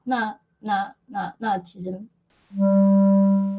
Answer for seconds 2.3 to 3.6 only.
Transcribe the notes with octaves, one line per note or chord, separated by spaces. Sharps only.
G3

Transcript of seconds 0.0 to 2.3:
那那那那其实